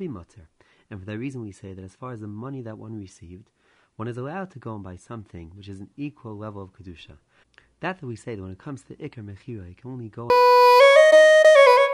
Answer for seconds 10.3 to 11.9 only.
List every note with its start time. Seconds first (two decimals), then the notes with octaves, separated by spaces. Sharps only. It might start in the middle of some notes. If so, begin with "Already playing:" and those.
Already playing: B4
10.80 C#5
10.96 D#5
11.12 D#5
11.44 D#5
11.56 C#5
11.66 B4
11.77 C#5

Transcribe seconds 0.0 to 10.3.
be mutter. And for that reason we say that as far as the money that one received, one is allowed to go and buy something which is an equal level of Kedusha. That that we say that when it comes to Iker Mechira, you can only go